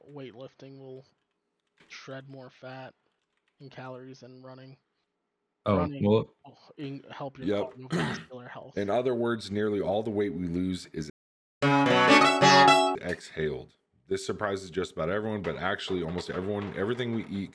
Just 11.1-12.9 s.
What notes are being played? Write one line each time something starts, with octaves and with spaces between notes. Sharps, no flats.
C#3
B2 F#3
A3 C#4 D4
D#5 E5
C#3 F#3 G#4
E5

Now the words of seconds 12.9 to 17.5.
exhaled. This surprises just about everyone, but actually, almost everyone, everything we eat